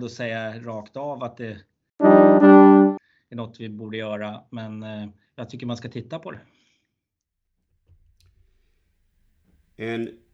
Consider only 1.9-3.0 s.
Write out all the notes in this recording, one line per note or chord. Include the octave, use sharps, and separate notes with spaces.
F3 G3 D4 D#4
G3 D4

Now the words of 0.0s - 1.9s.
att säga rakt av att det